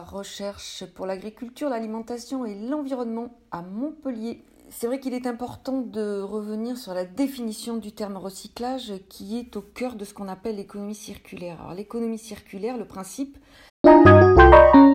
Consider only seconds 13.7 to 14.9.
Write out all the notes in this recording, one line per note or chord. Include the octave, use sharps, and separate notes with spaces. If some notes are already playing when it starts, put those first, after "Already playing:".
D4 E4 F4 D#5 G#5 A#5
G2 F#4 D#5 D#6 G#6
F#4
C2 F4 A4 G5 C6 G6
D5 D#5 A#5 B5 C#6
C#4 A#5